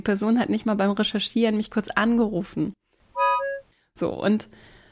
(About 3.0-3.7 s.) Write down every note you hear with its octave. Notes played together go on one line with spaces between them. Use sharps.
C#5 B5 D#6
C#5